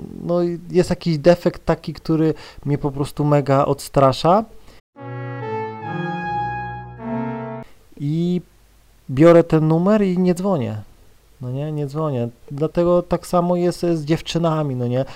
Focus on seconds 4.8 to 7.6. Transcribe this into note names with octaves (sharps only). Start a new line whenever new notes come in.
B2 C#4
A2 A4
D#3 F3 G#5
B1
C3 A3 A#3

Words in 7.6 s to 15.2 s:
i biorę ten numer i nie dzwonię no nie, nie dzwonię. Dlatego tak samo jest z dziewczynami, no nie.